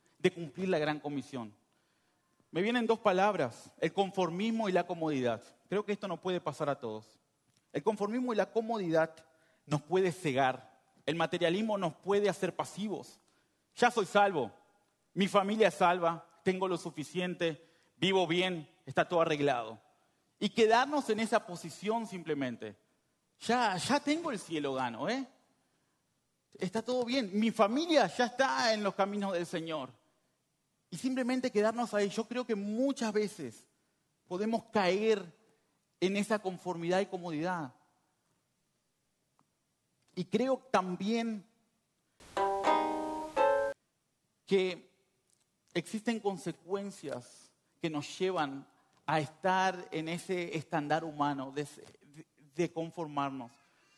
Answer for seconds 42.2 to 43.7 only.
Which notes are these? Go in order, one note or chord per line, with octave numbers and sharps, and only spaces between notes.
G3
G3 G#3 B3 D#4
C#4 A4 C5